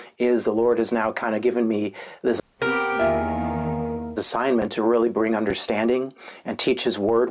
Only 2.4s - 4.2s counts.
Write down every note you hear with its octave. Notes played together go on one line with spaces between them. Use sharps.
B3 C4 G4 A#4
E2 D#3 A#3 F4 E5 G#5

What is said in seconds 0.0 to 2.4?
is the Lord has now kind of given me this